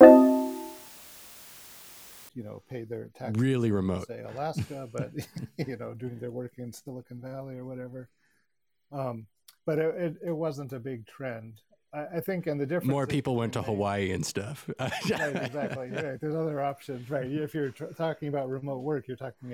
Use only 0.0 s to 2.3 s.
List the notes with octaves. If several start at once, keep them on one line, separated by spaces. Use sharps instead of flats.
C4 E4 F#4 D#5 A5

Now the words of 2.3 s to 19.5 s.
you know, pay their taxes. Really remote. Say Alaska, but, you know, doing their work in Silicon Valley or whatever. Um, but it, it, it, wasn't a big trend. I, I think, and the difference. More people went to Hawaii and stuff. right, exactly. Right. There's other options, right? If you're tr- talking about remote work, you're talking